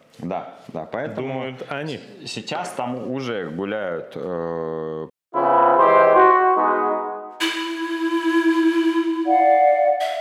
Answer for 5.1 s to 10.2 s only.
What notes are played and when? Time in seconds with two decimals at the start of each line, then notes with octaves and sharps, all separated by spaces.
5.33 C#3 F3 B3 C4 E4 F4
5.77 E2 E3 G#3 G4 C5
6.14 F#4
6.56 G#3 B3 D#4
7.41 E4
9.26 D5 F5 F#5
10.01 E5